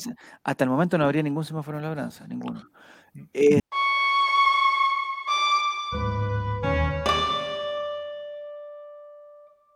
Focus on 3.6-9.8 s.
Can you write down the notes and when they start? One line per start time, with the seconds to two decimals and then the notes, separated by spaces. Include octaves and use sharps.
3.74 C#6
5.29 D6
5.92 D1 G#2 B4
6.63 E1 D#2 C#4
7.06 D5 D6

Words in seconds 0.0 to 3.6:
Hasta el momento no habría ningún semáforo en la Branza, ninguno.